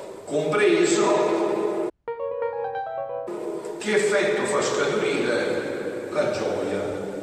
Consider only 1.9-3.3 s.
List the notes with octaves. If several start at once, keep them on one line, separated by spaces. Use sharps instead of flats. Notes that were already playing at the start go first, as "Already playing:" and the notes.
A#4
C#5
B4
A#4
G#5
G5
G5
E5
C#5
B4